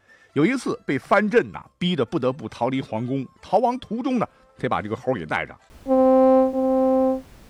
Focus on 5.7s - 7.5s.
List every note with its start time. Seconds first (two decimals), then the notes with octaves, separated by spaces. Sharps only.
5.88 C4
6.54 C4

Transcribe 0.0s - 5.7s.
有一次被藩镇呐逼得不得不逃离皇宫，逃亡途中呢，得把这个猴给带上。